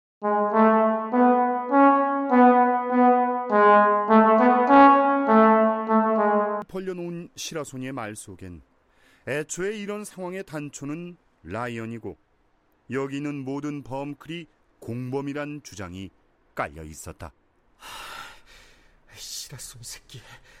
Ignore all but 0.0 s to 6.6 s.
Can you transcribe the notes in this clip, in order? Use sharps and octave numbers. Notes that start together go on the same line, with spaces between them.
G#3
A3
B3
C#4
B3
B3
G#3
A3
B3
C#4
A3
A3
G#3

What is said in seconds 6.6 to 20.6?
벌려놓은 시라소니의 말 속엔 애초에 이런 상황의 단초는 라이언이고 여기 있는 모든 범클이 공범이란 주장이 깔려 있었다. 시라손 새끼.